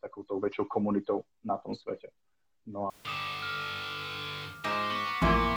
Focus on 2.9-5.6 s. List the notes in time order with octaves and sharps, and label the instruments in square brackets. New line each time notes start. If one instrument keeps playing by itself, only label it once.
[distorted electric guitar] G2 D3 [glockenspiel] D6 D#6 E7
[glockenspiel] F6
[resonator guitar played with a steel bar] G#2 [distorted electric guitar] F3 C5 [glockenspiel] D6 A#6 E7
[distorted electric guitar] B3 [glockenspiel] C#6 F#7
[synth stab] A1 F2 [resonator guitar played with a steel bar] A#2 E3 A#3 [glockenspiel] C6 D6